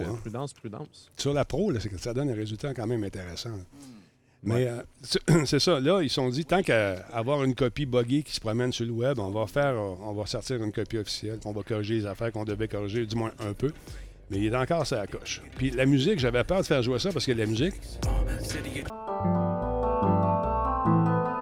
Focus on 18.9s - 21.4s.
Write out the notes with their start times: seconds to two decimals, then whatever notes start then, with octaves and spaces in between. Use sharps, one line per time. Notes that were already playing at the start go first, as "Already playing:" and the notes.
Already playing: A3
19.07 G3
19.20 G2 F3
19.35 B3
19.62 A1 B3
19.83 A3
20.02 G2 F3 G3
20.23 A3
20.43 B1 A3
20.65 C4
20.85 A2 E3 B3
21.06 B3
21.25 B3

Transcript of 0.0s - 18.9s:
Hein? Prudence, prudence. Sur la pro, ça donne un résultat quand même intéressant. Mais c'est ça, là, ils sont dit, tant qu'à avoir une copie buggée qui se promène sur le web, on va faire, on va sortir une copie officielle, on va corriger les affaires qu'on devait corriger, du moins un peu. Mais il est encore ça coche. Puis la musique, j'avais peur de faire jouer ça parce que la musique.